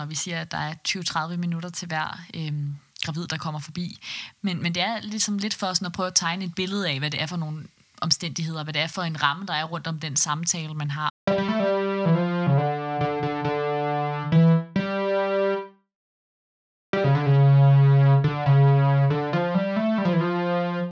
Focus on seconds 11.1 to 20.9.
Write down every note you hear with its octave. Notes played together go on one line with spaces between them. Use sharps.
G3
G3
A3
G3
E3
F3
C#3
D3
D3
D3
D3
E3
G3
G3
C#3
D3
C#3
D3
C#3
D3
F3
G3
A3
G3
F3
E3
F3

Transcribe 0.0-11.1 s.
når vi siger, at der er 20-30 minutter til hver øh, gravid, der kommer forbi. Men, men det er ligesom lidt for os at prøve at tegne et billede af, hvad det er for nogle omstændigheder, hvad det er for en ramme, der er rundt om den samtale, man har,